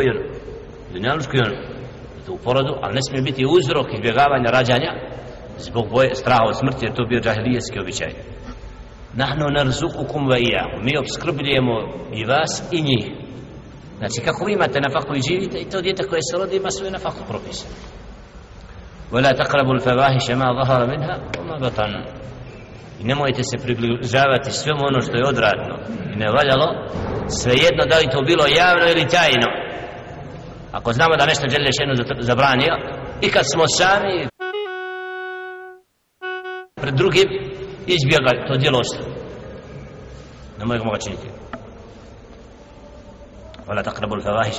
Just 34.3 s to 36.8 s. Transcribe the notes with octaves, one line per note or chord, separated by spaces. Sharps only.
F#4
G#4
F#4
F#4
F#4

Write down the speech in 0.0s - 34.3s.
je ono, dunjalučki on u porodu ali ne smije biti uzrok izbjegavanja rađanja zbog boje straha od smrti jer to bio džahilijetski običaj nahnu narzukukum wa iyahum mi obskrbljujemo i vas i njih znači kako vi imate na faku i živite i to djete koje se rodi ima svoje na faku propisane ولا تقربوا الفواحش ما ظهر منها وما بطن i nemojte se približavati svemu ono što je odradno i ne valjalo svejedno da li to bilo javno ili tajno ako znamo da nešto žele šenu zabranio i kad smo sami